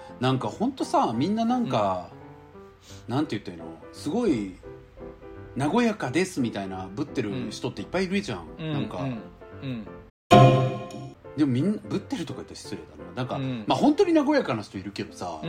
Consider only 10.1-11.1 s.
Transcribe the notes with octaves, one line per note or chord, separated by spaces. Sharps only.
C3 G#3 F4 C5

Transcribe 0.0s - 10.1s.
なんか本当さみんななんか、なんて言ったらいいの？すごい和やかですみたいなぶってる人っていっぱいいるじゃん、うなんか、うん。うん。